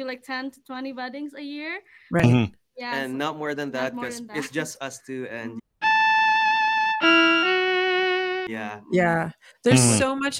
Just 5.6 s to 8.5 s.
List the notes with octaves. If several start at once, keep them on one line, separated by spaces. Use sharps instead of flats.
A5
E4 F6
F#4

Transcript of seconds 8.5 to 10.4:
yeah Yeah. There's Mhm. so much